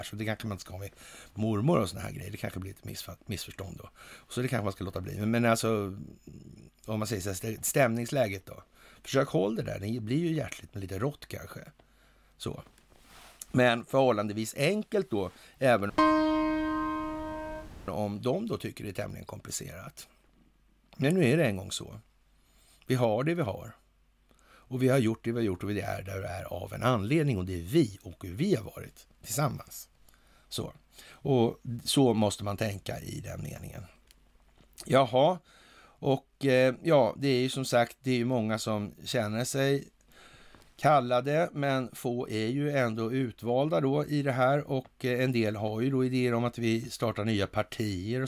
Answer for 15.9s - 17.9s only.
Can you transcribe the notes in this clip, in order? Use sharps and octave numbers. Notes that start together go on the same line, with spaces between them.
D#4 C6